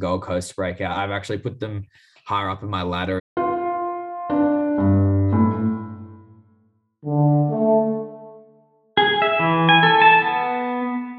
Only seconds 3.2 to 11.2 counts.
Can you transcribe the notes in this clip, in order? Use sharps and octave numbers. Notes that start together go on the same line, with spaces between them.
F4
D4
G2
A2
D3
A3
G#4
E5
E3
G#5
A4
A5
B3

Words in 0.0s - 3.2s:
Gold Coast breakout. I've actually put them higher up in my ladder